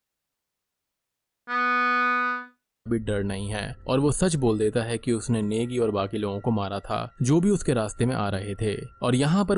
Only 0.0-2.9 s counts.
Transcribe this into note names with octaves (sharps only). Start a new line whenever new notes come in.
B3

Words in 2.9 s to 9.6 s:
भी डर नहीं है, और वो सच बोल देता है कि उसने नेगी और बाकी लोगों को मारा था, जो भी उसके रास्ते में आ रहे थे, और यहाँ पर